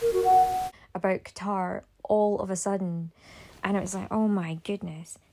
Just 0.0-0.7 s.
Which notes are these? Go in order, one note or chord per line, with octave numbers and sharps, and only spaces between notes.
A#4
F#4
F#5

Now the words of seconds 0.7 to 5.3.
about Qatar all of a sudden. And it was like, oh my goodness.